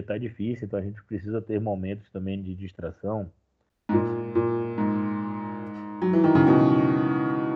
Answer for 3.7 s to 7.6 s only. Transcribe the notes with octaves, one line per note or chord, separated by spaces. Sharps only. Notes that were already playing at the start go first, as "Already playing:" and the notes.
G#2
A#2
A#2
G#2
F#3
E3
D#3
C#3
B2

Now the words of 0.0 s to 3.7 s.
está difícil, então a gente precisa ter momentos também de distração.